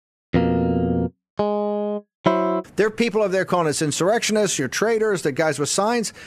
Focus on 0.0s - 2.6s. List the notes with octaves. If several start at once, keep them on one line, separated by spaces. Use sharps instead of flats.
F2 B2 A#3
G#3
F#3 E4 C5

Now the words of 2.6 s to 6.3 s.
There are people over there calling us insurrectionists, you're traitors, the guys with signs.